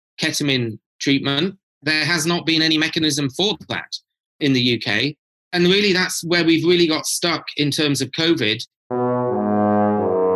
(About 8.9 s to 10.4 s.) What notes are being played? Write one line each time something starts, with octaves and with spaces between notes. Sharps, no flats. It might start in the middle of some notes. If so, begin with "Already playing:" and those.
Already playing: B2
G#2
F#2